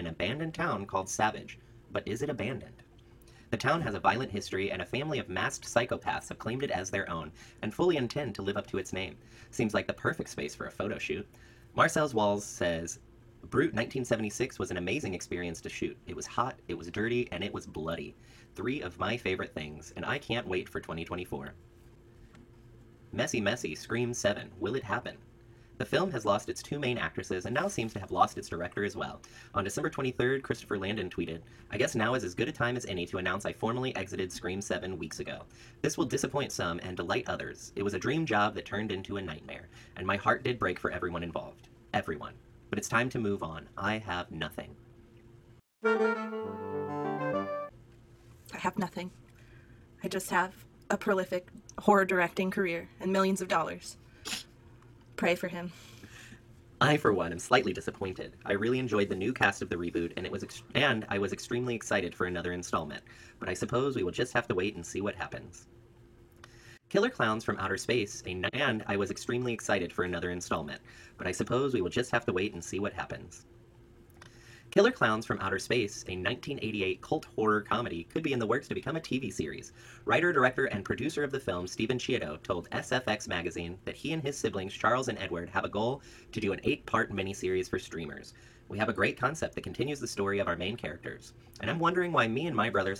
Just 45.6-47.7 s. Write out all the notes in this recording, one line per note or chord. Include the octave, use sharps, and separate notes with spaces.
A3 A#4
A3 G4
A#4
A3 A4
A3 A4
G2
G2
D3
D3
A3 G4
D3 C5
G2 D5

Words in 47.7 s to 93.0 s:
I have nothing. I just have a prolific horror directing career and millions of dollars. Pray for him. I, for one, am slightly disappointed. I really enjoyed the new cast of the reboot, and it was ex- and I was extremely excited for another installment. But I suppose we will just have to wait and see what happens. Killer Klowns from Outer Space, and I was extremely excited for another installment. But I suppose we will just have to wait and see what happens. Killer Klowns from Outer Space, a 1988 cult horror comedy, could be in the works to become a TV series. Writer, director, and producer of the film, Stephen Chiodo, told SFX magazine that he and his siblings, Charles and Edward, have a goal to do an eight part miniseries for streamers. We have a great concept that continues the story of our main characters, and I'm wondering why me and my brothers